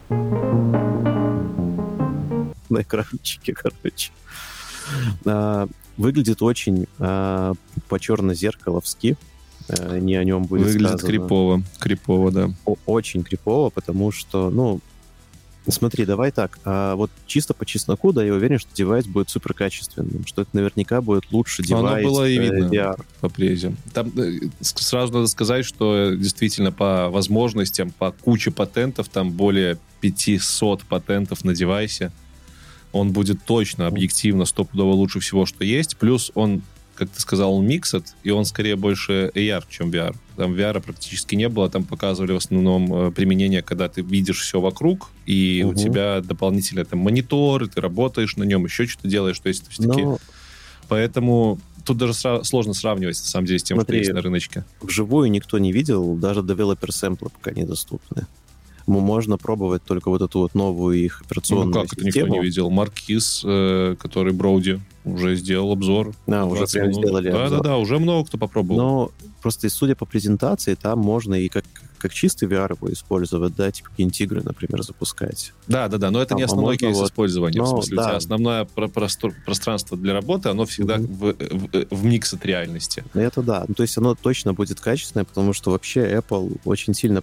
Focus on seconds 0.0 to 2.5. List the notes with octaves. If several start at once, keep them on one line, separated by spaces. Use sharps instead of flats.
A#2 G#4
G#3 A#4
C4 C5
A#2
G#3 D4 D5
A#2
D4 D5
G#3
F2
F2
G#3
D3 C4 C5
F2
A#3 A#4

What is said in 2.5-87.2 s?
на экранчике, короче. А, выглядит очень а, по-черно-зеркаловски. А, не о нем будет Выглядит сказано. крипово. Крипово, да. О- очень крипово, потому что, ну, Смотри, давай так. А вот чисто по чесноку, да, я уверен, что девайс будет супер качественным, что это наверняка будет лучше девайс Оно было и э, видно VR. по презе. Там э, сразу надо сказать, что действительно по возможностям, по куче патентов, там более 500 патентов на девайсе. Он будет точно, объективно, стопудово лучше всего, что есть. Плюс он как ты сказал, он миксед, и он скорее больше AR, чем VR. Там VR практически не было, там показывали в основном э, применение, когда ты видишь все вокруг, и угу. у тебя дополнительно там монитор, ты работаешь на нем, еще что-то делаешь, то есть все-таки... Но... Поэтому тут даже сра- сложно сравнивать, на самом деле, с тем, Смотри, что есть на рыночке. Вживую никто не видел, даже девелопер сэмплы пока недоступны можно пробовать только вот эту вот новую их операционную Ну как систему. это никто не видел? Маркиз, э, который Броуди уже сделал обзор. Да, уже прям сделали Да, обзор. да, да, уже много кто попробовал. Но просто судя по презентации, там можно и как как чистый VR его использовать, да, типа какие-нибудь игры, например, запускать. Да, да, да, но это там, не основной кейс вот, использования, но, в смысле, да. у тебя основное простор, пространство для работы, оно всегда mm-hmm. в, в, в микс от реальности. Это да, ну, то есть оно точно будет качественное, потому что вообще Apple очень сильно